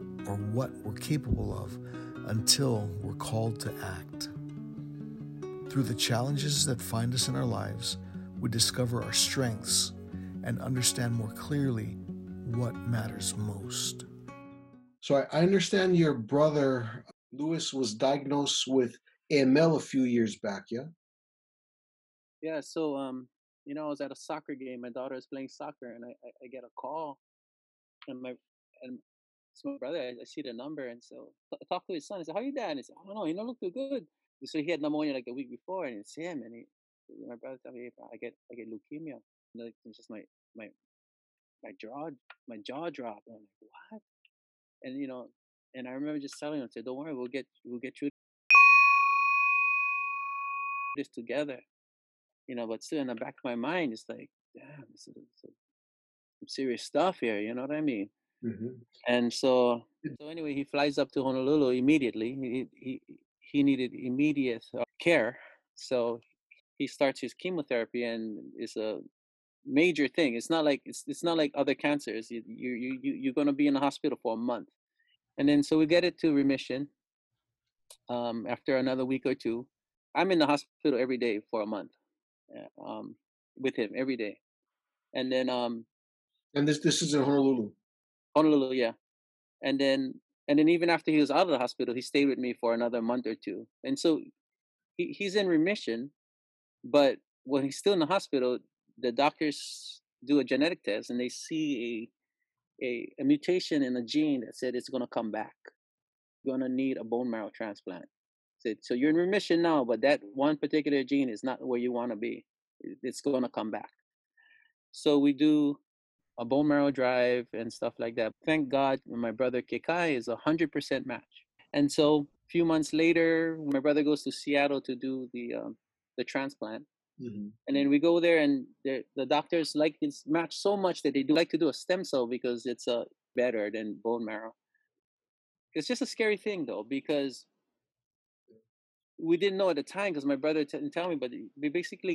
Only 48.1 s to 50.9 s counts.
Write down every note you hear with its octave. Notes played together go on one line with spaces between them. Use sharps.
C#6 D#7